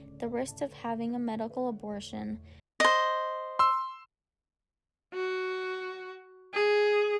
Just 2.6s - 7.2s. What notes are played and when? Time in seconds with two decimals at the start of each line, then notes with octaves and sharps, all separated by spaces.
2.80 C5 D#5
3.59 C6 E6
5.14 F#4
6.54 G#4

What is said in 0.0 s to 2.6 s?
the risk of having a medical abortion,